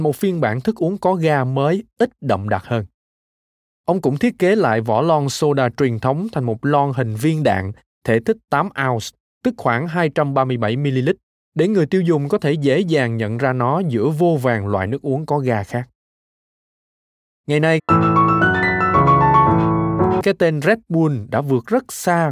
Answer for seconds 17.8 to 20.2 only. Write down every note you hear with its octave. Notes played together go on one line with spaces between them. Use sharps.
A2 E3 E6
E6
C#6
E6
F#2 F#3 F#6
A6
B6
A6
E6
C#2 C#3 E3 C#6
C#6
A5
C#6
A2 E3
A2 F#3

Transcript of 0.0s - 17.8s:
một phiên bản thức uống có ga mới ít đậm đặc hơn. Ông cũng thiết kế lại vỏ lon soda truyền thống thành một lon hình viên đạn, thể tích 8 ounce, tức khoảng 237 ml, để người tiêu dùng có thể dễ dàng nhận ra nó giữa vô vàng loại nước uống có ga khác. Ngày nay